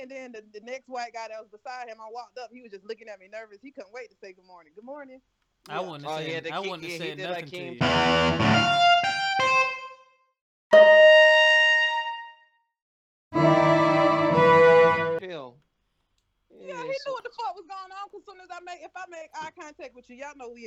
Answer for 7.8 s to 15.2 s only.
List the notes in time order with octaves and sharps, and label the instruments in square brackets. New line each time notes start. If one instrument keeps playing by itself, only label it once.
[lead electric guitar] E2 E3
D2 A2
F5
G5
C5
[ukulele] D#5 [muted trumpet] A#5
[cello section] D#3 E4 D5
E3 B4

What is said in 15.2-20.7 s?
Peele. Yeah, he knew what the fuck was going on. Cause soon as I make, if I make eye contact with you, y'all know we